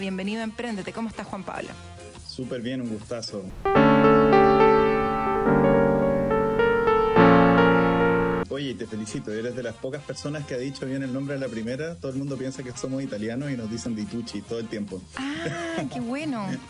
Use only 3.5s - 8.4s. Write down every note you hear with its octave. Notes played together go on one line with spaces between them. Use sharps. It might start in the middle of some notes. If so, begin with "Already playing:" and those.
G4
D3 A3 C#4 A4
A4
G4
A4
G4
A4
D3 G3 A#3 C#4 A#4
C#5
A#4
C#5
A4
A#4
A4
A#2 F3 C#4 A4
A#4
A#4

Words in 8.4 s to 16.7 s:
Oye, te felicito, eres de las pocas personas que ha dicho bien el nombre de la primera. Todo el mundo piensa que somos italianos y nos dicen Ditucci todo el tiempo. Ah, qué bueno,